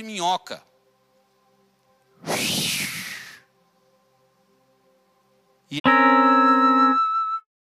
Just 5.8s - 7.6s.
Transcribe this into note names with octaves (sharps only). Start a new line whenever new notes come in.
C4 C#4 A#4 E6